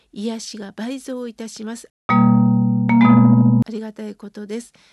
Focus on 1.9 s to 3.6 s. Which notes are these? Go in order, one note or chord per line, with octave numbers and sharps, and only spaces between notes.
B2 G3 A#3
A#3
B2 G#3 B3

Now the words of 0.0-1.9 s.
癒しが倍増いたします。